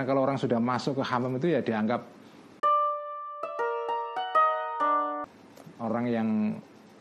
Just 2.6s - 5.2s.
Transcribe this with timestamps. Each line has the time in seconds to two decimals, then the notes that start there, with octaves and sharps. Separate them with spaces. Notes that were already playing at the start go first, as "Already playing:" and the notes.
2.63 D5
3.43 E5
3.59 A#4
3.89 A#5
4.16 F#5
4.35 D#5
4.80 D4